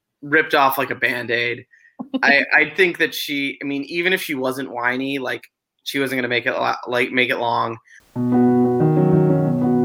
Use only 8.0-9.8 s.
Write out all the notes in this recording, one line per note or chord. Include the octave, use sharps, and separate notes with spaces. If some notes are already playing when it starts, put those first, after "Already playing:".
B2
B3 F#4
B2
B3 F#4
D#3
F#3 C#4
D#3
F#3 C#4
B2
B3 F#4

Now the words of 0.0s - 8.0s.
ripped off like a band-aid. I I think that she I mean even if she wasn't whiny like she wasn't going to make it like make it long.